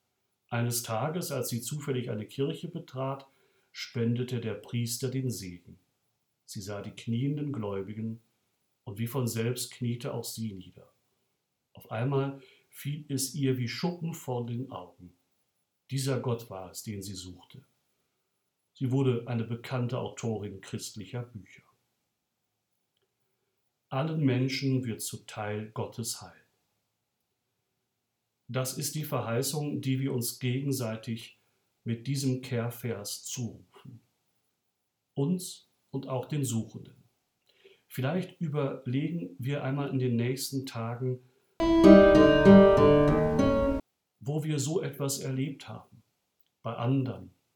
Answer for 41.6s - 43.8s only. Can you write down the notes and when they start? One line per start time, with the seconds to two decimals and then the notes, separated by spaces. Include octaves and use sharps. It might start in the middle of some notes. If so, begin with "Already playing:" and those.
Already playing: E4
41.84 G3 D#4
42.15 D3 D#4
42.45 G3
42.77 D3
43.08 D#2
43.39 C#4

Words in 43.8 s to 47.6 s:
wo wir so etwas erlebt haben. Bei anderen,